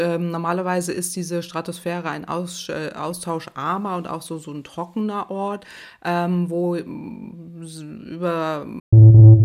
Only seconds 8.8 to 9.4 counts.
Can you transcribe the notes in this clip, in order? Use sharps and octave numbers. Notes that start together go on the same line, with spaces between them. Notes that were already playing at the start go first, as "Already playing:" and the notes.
A2
A2